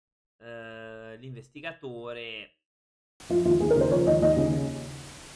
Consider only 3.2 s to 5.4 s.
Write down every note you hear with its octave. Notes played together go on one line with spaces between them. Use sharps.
F3 F4
D#2 F4
D#2 G#4
A#4
C#3 C5
F3 C#5
D#2 D#5
D#2 D#5
C#3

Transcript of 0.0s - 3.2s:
eh, l'investigatore